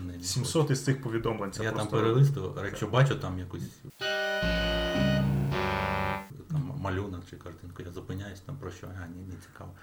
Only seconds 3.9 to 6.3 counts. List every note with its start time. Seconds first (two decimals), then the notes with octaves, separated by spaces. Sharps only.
4.01 G3 D#5 F#6
4.43 A1 F3 C#4
4.95 C#2 A2 C#3 G3 C4
5.51 D2 G2 F#3 C#4